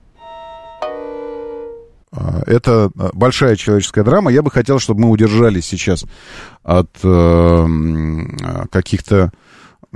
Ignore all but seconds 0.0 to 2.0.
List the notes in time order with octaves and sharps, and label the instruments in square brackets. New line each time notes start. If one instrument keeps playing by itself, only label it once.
[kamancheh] E5 A#5
[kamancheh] D4 B4 [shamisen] F#4 D#5 [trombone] A#4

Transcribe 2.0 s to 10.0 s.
А, это большая человеческая драма. Я бы хотел, чтобы мы удержались сейчас от а, каких-то